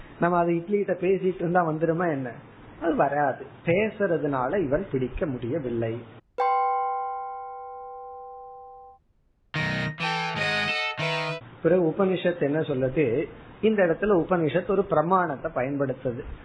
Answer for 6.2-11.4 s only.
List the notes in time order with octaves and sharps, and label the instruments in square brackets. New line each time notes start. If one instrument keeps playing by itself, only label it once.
[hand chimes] B4 G5 C6
[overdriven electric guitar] B1 D#3 [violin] A#6
[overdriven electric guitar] E3 [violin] A4 G5
[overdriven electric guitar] D#3 G#3 [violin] D#5 F#5
[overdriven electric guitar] A4
[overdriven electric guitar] D#3 [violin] B4 E5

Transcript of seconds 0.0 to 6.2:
நம்ம அது இட்லி கிட்ட பேசிட்டு இருந்தா வந்துருமா என்ன? அது வராது. பேசுறதுனால இவன் பிடிக்க முடியவில்லை.